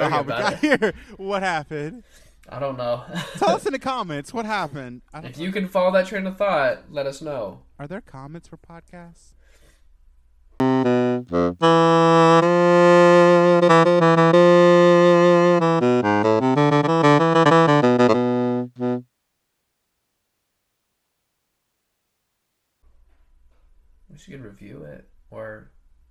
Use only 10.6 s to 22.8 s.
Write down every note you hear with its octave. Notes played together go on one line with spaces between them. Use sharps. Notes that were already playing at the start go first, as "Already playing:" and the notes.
Already playing: C3
B2
F2
E3
F3
F3
E3
F3
E3
E3
F3
E3
B2
G#2
A2
C3
D3
D3
D3
E3
D3
E3
E3
D3
E3
D3
B2
B2
A2
B2
B2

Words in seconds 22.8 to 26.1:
We should review it, or